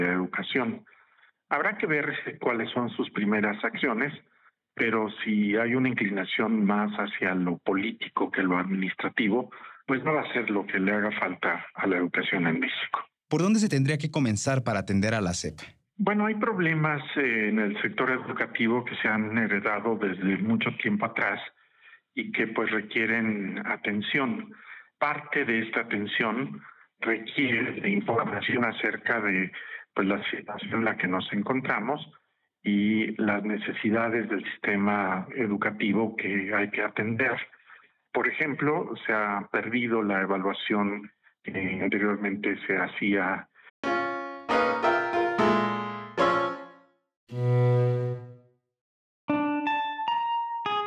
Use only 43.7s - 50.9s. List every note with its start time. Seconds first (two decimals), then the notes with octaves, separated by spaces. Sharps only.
43.84 C#4 F4
44.49 A#3 C#4 D#4 B4 F5
44.83 F4 A#4 E5 G5
45.13 F4 A#4
45.38 A#2 G#3 E4 A4
46.18 F3 C#4 C#5 C6 E6
47.33 B2
49.30 D4
49.67 A5
50.08 A#5
50.66 G#4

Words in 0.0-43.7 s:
de Educación. Habrá que ver cuáles son sus primeras acciones, pero si hay una inclinación más hacia lo político que lo administrativo, pues no va a ser lo que le haga falta a la educación en México. ¿Por dónde se tendría que comenzar para atender a la SEP? Bueno, hay problemas eh, en el sector educativo que se han heredado desde mucho tiempo atrás y que pues requieren atención. Parte de esta atención requiere de información acerca de pues la situación en la que nos encontramos y las necesidades del sistema educativo que hay que atender. Por ejemplo, se ha perdido la evaluación que anteriormente se hacía